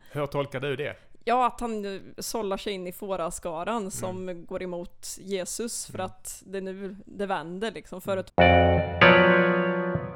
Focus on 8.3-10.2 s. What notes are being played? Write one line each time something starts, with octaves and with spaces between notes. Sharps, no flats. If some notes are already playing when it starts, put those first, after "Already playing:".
F2 F#4 D5
F3 F#3 B3 B4 C#5 D5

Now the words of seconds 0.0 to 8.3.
Hur tolkar du det? Ja, att han sållar sig in i fåraskaran som mm. går emot Jesus för mm. att det nu, det vänder liksom. Mm. Förut